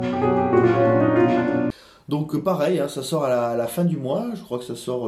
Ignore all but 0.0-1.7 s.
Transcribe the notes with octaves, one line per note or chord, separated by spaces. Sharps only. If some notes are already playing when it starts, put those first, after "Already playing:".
Already playing: B2 F#3
G4
B2 F#3 G#4
G4
A#2 F#3 F#4
F4
C#4
A#2 F#3 D4
D#4
B2 F#3 F4
D4
B2 F#3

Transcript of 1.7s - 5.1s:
Donc pareil, hein, ça sort à la, fin du mois, je crois que ça sort